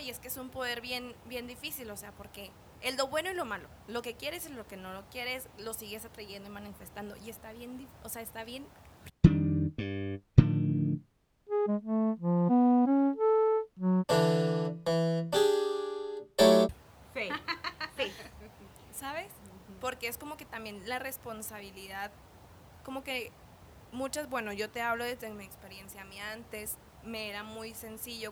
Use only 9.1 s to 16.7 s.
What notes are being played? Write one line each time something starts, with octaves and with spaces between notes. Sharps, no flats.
F2 D#3 G3 D4
G2
A2 D3 D#3 F3
G#4
G#3
A3
F3
B3
C#4
A4
F#3
D3 E3 D4
E3
D4 G4 G#4
F#3 A3 E4 G4 C#5 D5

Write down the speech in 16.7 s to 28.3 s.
Sí, sí. ¿Sabes? Porque es como que también la responsabilidad, como que muchas, bueno, yo te hablo desde mi experiencia, a mí antes me era muy sencillo